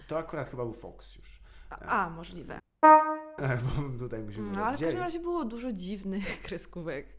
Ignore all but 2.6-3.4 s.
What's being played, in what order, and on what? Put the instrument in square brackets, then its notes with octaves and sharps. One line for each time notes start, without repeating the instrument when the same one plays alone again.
[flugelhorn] D#4